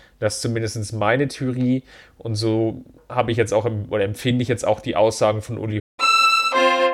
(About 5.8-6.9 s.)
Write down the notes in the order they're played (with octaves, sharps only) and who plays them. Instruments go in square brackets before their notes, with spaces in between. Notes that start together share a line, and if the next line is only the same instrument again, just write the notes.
[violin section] E6
C4 F4 C5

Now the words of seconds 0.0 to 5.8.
Das ist zumindest meine Theorie. Und so habe ich jetzt auch oder empfinde ich jetzt auch die Aussagen von Uli